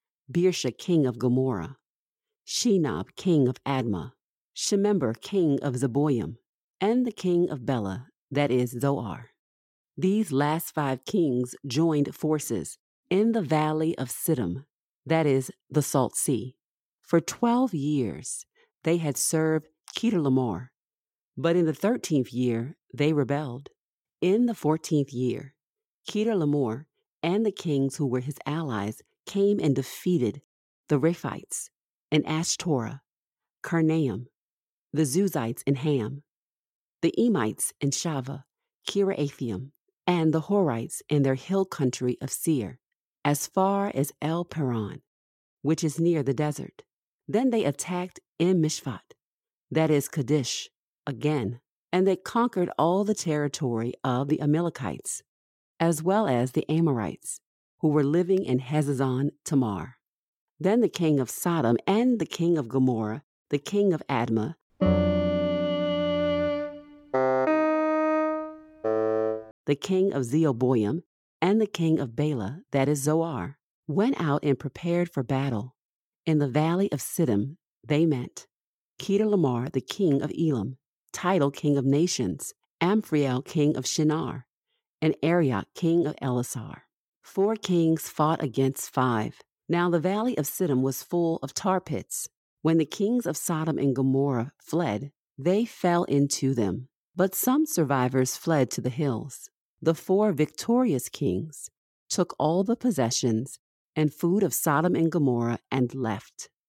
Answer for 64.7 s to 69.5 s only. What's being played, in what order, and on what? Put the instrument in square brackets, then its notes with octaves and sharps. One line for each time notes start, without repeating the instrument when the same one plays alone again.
[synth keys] F2 F#3 [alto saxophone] D4
[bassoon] C3
D#4
A2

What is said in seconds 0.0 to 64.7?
Birsha, king of Gomorrah, Shinab, king of Admah, Shemeber, king of Zeboiim, and the king of Bela, that is Zoar. These last five kings joined forces in the valley of Siddim, that is, the Salt Sea. For 12 years, they had served Chedorlaomer, but in the 13th year, they rebelled. In the 14th year, Chedorlaomer and the kings who were his allies came and defeated the Rephaites and Ashtoreth, Karnaim, the Zuzites in Ham, the Emites in Shaveh, Kiriathaim, and the Horites in their hill country of Seir, as far as El Paran, which is near the desert. Then they attacked En Mishpat, that is Kadesh, again, and they conquered all the territory of the Amalekites, as well as the Amorites, who were living in Hazazon Tamar. Then the king of Sodom and the king of Gomorrah, the king of Admah,